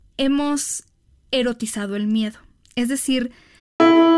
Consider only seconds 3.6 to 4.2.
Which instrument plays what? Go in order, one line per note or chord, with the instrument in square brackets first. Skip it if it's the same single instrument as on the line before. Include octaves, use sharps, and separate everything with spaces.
[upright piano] E4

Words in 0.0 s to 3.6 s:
hemos erotizado el miedo. Es decir,